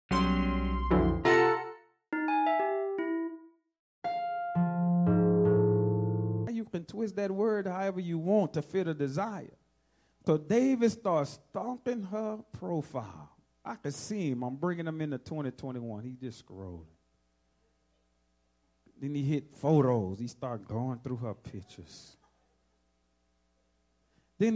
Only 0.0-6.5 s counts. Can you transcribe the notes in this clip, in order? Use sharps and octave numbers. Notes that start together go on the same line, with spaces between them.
B1 F#3 G3 C#4 C6
F2 D3 E3 F#3
C3 F4 A4 F#5 A#5 C#7
D#4
G#5
E5
G4
E4
F5
F3
G#2
A2